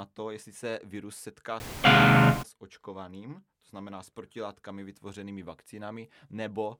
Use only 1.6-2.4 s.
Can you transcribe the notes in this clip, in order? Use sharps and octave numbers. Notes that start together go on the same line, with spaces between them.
D#2 C3 G#3 F5 F#5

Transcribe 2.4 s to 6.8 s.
s očkovaným, znamená s protilátkami vytvořenými vakcínami nebo